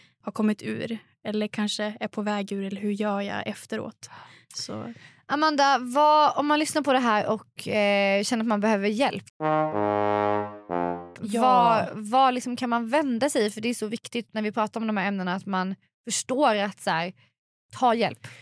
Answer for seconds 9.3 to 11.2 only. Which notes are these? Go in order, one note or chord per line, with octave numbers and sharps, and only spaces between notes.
D#3
G#2
F2